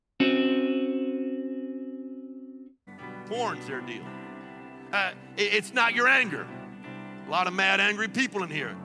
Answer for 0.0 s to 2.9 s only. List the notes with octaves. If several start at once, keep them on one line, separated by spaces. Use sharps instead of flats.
C4 C#4 F#4